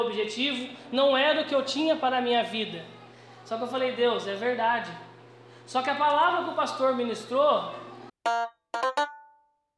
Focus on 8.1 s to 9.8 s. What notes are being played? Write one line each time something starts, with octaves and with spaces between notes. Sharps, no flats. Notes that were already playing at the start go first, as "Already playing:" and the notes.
A#3
A#3
C4
D4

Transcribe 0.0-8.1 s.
objetivo, não era o que eu tinha para a minha vida. Só que eu falei, Deus, é verdade. Só que a palavra que o pastor ministrou